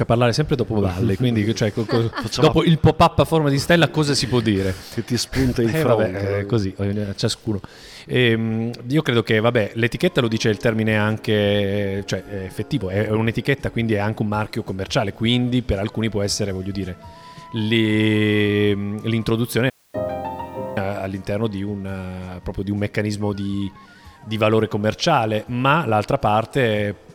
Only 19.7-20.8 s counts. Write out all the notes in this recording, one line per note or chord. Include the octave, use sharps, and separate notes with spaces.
F2 C3 G3 C4 D#5
G5
A5
A#5
C3 G3 C4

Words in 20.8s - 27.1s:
all'interno di un, proprio di un meccanismo di, di valore commerciale, ma l'altra parte